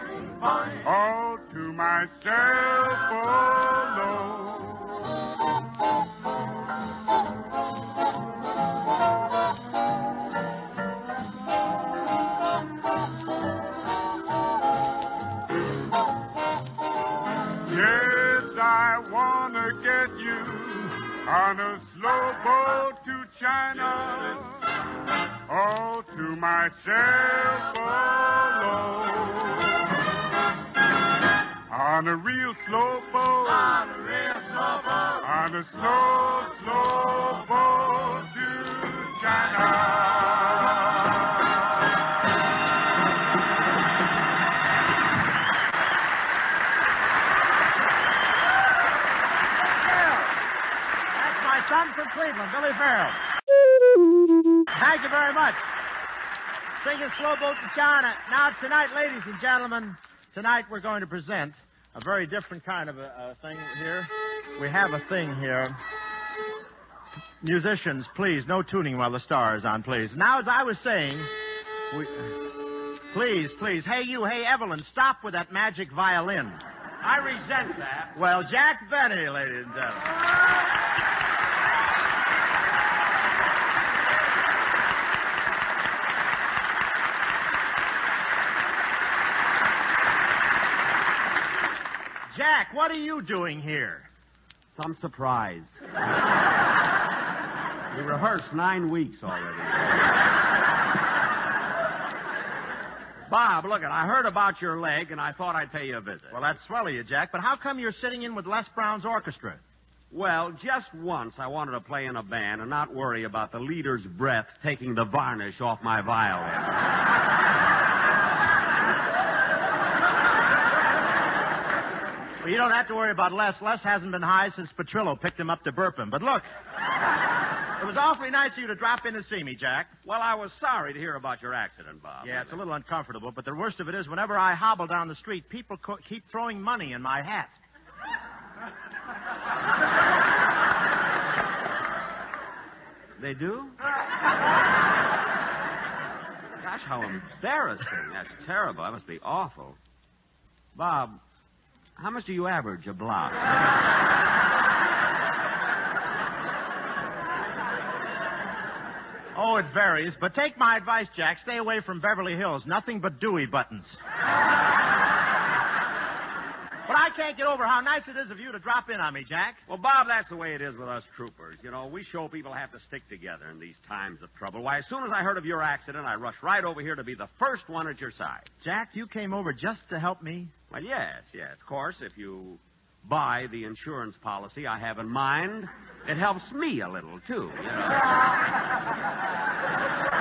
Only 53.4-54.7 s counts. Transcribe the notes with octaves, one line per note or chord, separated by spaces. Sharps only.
C#5
C5
B4
F4
E4
F4
E4
E4